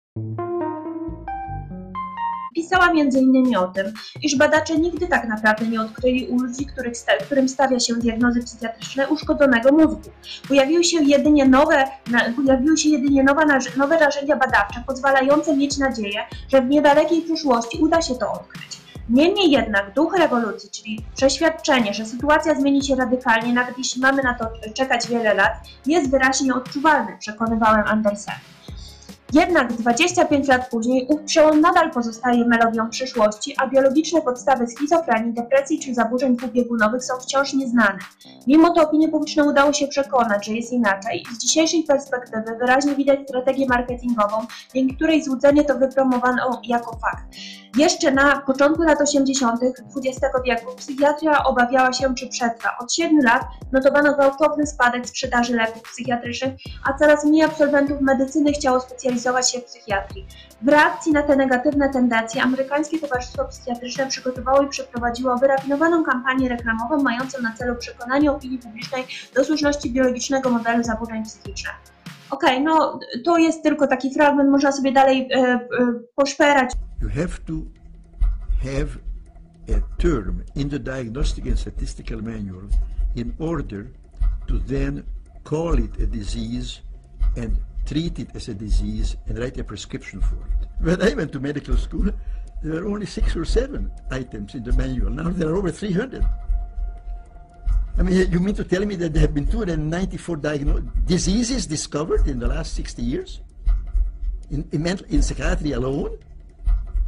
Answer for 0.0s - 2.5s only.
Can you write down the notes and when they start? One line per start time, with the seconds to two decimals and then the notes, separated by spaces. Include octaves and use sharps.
0.16 A2
0.39 F4
0.61 D#4
0.85 E4
1.08 A1
1.28 G5
1.48 G1
1.71 F#3
1.95 C6
2.17 A#5
2.33 C6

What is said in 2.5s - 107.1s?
Pisała m.in. o tym, iż badacze nigdy tak naprawdę nie odkryli u ludzi, których, którym stawia się diagnozy psychiatryczne uszkodzonego mózgu. Pojawiły się jedynie nowe, na, pojawiły się jedynie nowe, nowe narzędzia badawcze, badawcze pozwalające mieć nadzieję, że w niedalekiej przyszłości uda się to odkryć. Niemniej jednak duch rewolucji, czyli przeświadczenie, że sytuacja zmieni się radykalnie, nawet jeśli mamy na to czekać wiele lat, jest wyraźnie odczuwalny, przekonywałem Andersen. Jednak 25 lat później ów przełom nadal pozostaje melodią przyszłości, a biologiczne podstawy schizofrenii, depresji czy zaburzeń dwubiegunowych są wciąż nieznane. Mimo to opinię publiczną udało się przekonać, że jest inaczej i z dzisiejszej perspektywy wyraźnie widać strategię marketingową, dzięki której złudzenie to wypromowano jako fakt. Jeszcze na początku lat 80. XX wieku psychiatria obawiała się, czy przetrwa. Od 7 lat notowano gwałtowny spadek sprzedaży leków psychiatrycznych, a coraz mniej absolwentów medycyny chciało specjalizować się w psychiatrii. W reakcji na te negatywne tendencje amerykańskie Towarzystwo Psychiatryczne przygotowało i przeprowadziło wyrafinowaną kampanię reklamową mającą na celu przekonanie opinii publicznej do słuszności biologicznego modelu zaburzeń psychicznych. Okej, okay, no to jest tylko taki fragment, można sobie dalej e, e, poszperać. You have to have a term in the diagnostic and statistical manual in order to then call it a disease and treat it as a disease and write a prescription for it. When I went to medical school, there were only six or seven items in the manual. Now there are over 300. I mean, you mean to tell me that there have been 294 diseases discovered in the last 60 years? In, in, mental, in psychiatry alone?